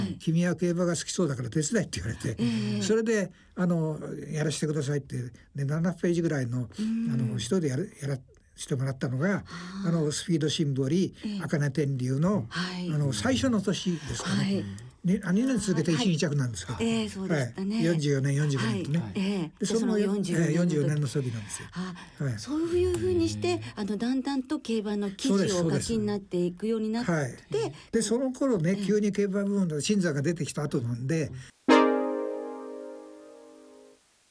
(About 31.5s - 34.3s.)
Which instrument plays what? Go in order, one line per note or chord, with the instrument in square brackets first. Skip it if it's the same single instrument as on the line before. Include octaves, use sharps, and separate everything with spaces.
[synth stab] C4 D#4 G#4 A#4 C5 D5